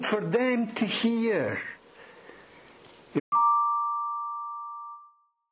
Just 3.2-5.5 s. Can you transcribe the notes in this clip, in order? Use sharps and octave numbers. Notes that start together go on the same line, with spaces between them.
A#5 D6